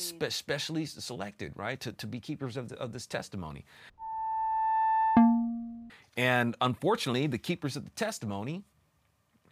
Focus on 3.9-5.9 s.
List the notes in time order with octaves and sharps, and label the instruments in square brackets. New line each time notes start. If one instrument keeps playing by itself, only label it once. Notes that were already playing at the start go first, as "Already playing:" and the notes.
[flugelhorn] A5
[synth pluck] A#3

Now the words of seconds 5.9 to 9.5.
and unfortunately the keepers of the testimony